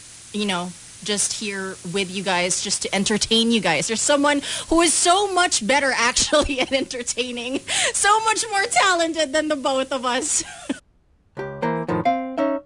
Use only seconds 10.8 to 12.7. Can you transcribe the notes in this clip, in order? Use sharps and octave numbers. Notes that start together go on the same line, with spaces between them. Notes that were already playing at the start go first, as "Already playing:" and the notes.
C#2 G4
E3 A#3 C5
F2 A2 D#3 F3
C4 F5
C#4 D#4 E5